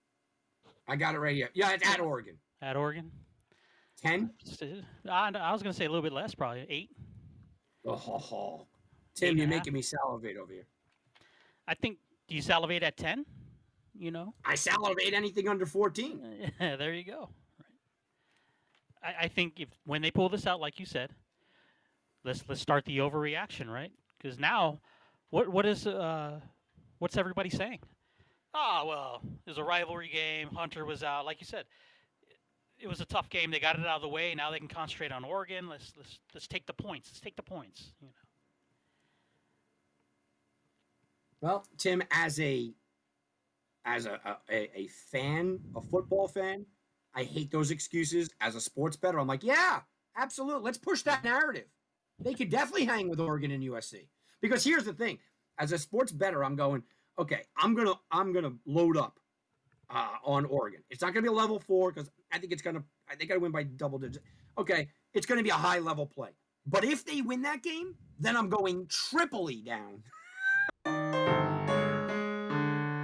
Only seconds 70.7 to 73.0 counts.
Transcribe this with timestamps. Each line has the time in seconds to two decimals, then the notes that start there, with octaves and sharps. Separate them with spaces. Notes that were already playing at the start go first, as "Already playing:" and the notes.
70.85 D#3 D5
71.13 C5
71.26 G1
71.67 G#3 C#5
72.08 G#3
72.50 D3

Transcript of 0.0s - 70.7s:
I got it right here. Yeah, it's at Oregon. At Oregon, Ten? I, I was going to say a little bit less, probably eight. Oh, ho, ho. Tim, and you're a half? making me salivate over here. I think. Do you salivate at ten? You know, I salivate anything under 14. there you go. Right. I, I think if when they pull this out, like you said, let's let's start the overreaction, right? Because now, what what is uh, what's everybody saying? Ah, well, it was a rivalry game. Hunter was out, like you said. It was a tough game. They got it out of the way. Now they can concentrate on Oregon. Let's let's let's take the points. Let's take the points. You know. Well, Tim, as a as a, a, a fan, a football fan, I hate those excuses. As a sports bettor, I'm like, yeah, absolutely. Let's push that narrative. They could definitely hang with Oregon and USC. Because here's the thing: as a sports bettor, I'm going, okay, I'm gonna I'm gonna load up uh, on Oregon. It's not gonna be a level four because I think it's gonna I think I win by double digits. Okay, it's gonna be a high level play. But if they win that game, then I'm going triply down